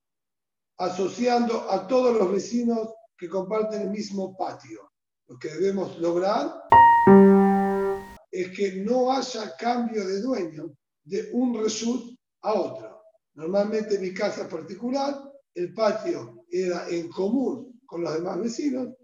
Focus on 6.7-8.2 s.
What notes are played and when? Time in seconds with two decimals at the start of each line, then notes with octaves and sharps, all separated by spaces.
6.72 A#5
7.07 G3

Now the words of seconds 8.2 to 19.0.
es que no haya cambio de dueño de un result a otro. Normalmente en mi casa particular, el patio era en común con los demás vecinos,